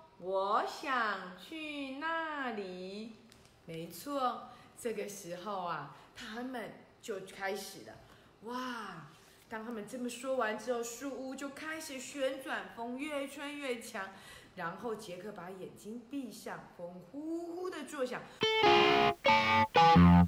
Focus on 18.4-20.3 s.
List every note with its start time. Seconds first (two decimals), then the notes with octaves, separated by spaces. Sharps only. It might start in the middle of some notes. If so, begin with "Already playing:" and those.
18.43 A4
18.63 F4 G#4
19.26 C#5 A5
19.76 B4 G#5
19.96 F2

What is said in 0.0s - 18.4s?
：“我想去那里。”没错，这个时候啊，他们就开始了。哇！当他们这么说完之后，树屋就开始旋转，风越吹越强，然后杰克把眼睛闭上，风呼呼的作响，